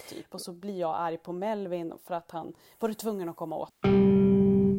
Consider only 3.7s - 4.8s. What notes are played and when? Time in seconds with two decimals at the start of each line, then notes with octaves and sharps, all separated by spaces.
3.84 D1 F2 C3 G3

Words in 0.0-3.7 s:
Typ. Och så blir jag arg på Melvin för att han var tvungen att komma åt